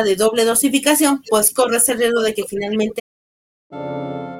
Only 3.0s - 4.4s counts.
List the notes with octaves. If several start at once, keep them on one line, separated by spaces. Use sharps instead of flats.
F2 C#3 D4 A4 F5